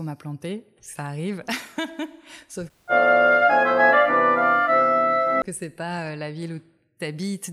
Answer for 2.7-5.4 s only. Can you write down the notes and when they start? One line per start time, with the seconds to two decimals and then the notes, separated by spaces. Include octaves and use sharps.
2.89 A2 F3 B3 D4 D5 F5
3.48 A2 F3 B3 D4 E5 G#5
3.63 C5 E5
3.77 E5 G#5
3.92 D5 F5
4.07 C3 E3 B3 D4 B4 D5
4.36 D5 F5
4.66 C3 E3 B3 D4 C5 E5
5.25 C3 E3 G#3 C4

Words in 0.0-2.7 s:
m'a planté, ça arrive. Sauf